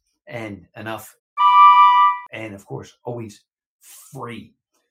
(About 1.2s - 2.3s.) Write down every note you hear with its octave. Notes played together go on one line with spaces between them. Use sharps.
B5 D6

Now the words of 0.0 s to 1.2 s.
and enough.